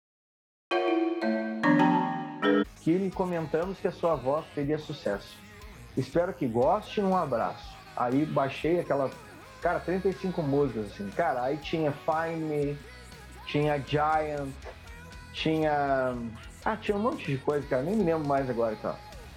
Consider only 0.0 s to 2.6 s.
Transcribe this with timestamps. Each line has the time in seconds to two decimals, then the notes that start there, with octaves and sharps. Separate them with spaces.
0.71 F4 A#4 C#5 E5 F#5
0.88 E4
1.22 A3 C#5 E5
1.63 D#3 F3 B3 D4 C#5 A#5
1.79 B3 F#4 G5 A5 A#5
2.42 G#3 D4 G#4 A#4 B4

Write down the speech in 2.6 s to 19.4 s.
que lhe comentamos que a sua voz teria sucesso. Espero que goste, um abraço. Aí baixei aquela, cara, 35 músicas assim. Cara, aí tinha Find Me, tinha Giant, tinha ah, tinha um monte de coisa, cara, nem me lembro mais agora, cara.